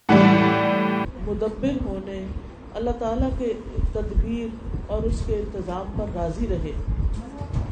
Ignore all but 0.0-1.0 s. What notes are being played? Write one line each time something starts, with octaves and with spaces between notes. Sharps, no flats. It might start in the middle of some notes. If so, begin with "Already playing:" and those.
A2 E3 G3 F#5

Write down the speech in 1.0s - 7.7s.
مدبر ہونے، اللہ تعالیٰ کے تدبیر اور اس کے انتظام پر راضی رہے۔